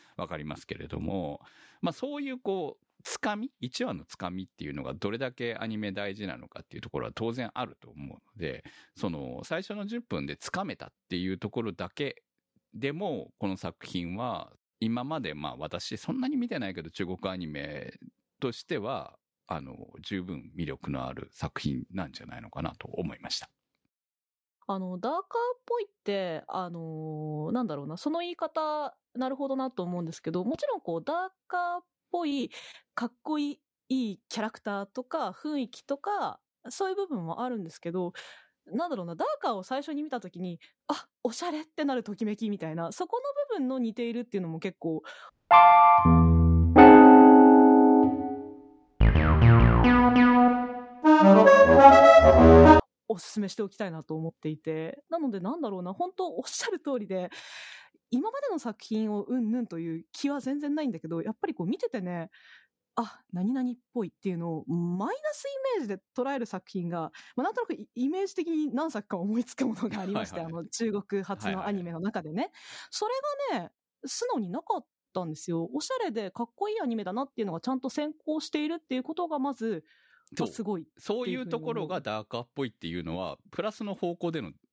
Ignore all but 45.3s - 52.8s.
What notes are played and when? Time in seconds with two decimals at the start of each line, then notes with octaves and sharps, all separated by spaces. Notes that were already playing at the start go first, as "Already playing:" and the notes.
45.51 F5 A5 C6 D6
46.05 E2
46.76 C4 C#4 D#4 G#4 F#5 A5
49.00 A1
49.15 D#2
49.41 A#2
49.60 A#1
49.84 B3
50.16 B3
51.04 D#4
51.22 G3
51.34 A3
51.46 C#5
51.63 E2
51.78 C#4
51.91 E5
52.03 E5
52.20 D#2
52.34 E2
52.64 D#4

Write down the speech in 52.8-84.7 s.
おすすめしておきたいなと思っていて、なのでなんだろうな、本当おっしゃる通りで、今までの作品をうんぬんという気は全然ないんだけど、やっぱりこう見ててね、あ、何々っぽいっていうのをマイナスイメージで捉える作品が、まあ、なんとなくイイメージ的に何作か思いつくものがありまして、はいはいあの中国発のアニメの中でね、それがね、素直になかったんですよ。おしゃれでかっこいいアニメだなっていうのがちゃんと先行しているっていうことがまず、すごい。そういうところがダーカーっぽいっていうのは、プラスの方向での